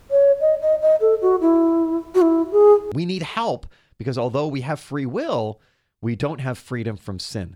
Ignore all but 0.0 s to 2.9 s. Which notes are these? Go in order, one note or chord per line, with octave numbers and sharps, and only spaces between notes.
C#5
D#5
D#5
D#5
A4
F#4
E4
F#4
E4
G#4